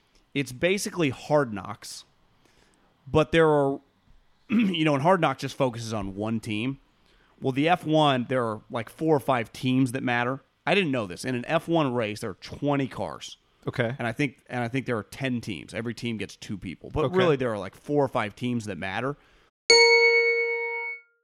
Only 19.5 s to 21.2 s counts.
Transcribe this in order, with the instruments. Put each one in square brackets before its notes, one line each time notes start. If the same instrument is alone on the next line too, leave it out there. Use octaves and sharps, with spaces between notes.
[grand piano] A#4 [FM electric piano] C#7